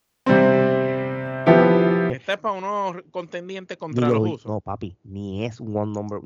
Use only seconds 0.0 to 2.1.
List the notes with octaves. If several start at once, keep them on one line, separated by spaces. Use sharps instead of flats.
C3 G3 C4
F3 B3 E4 G4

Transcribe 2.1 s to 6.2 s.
Esta es para unos contendientes contra los, usos. No, papi, ni es un one number.